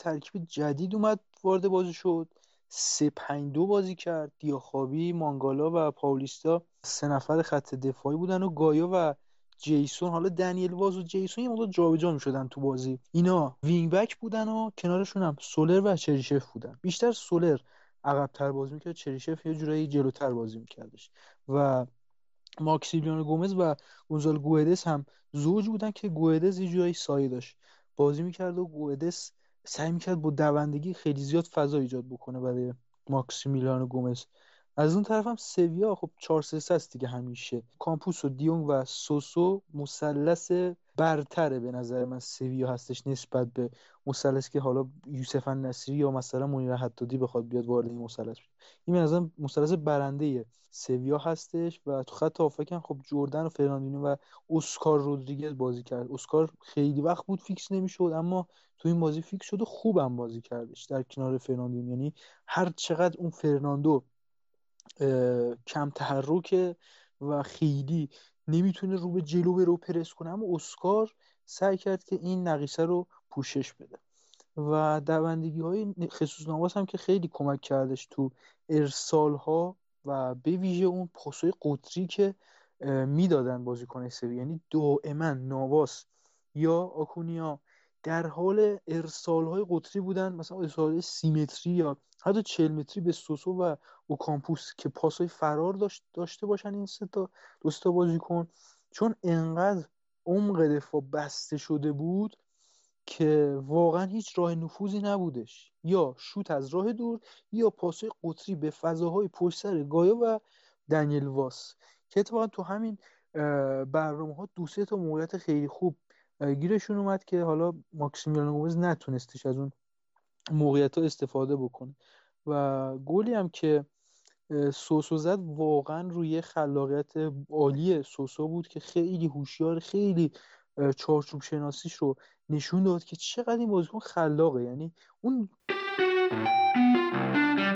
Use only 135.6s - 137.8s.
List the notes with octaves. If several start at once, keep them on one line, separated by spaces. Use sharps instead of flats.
G4
F#4
A2
G5
B3
F4
C2
D4
G3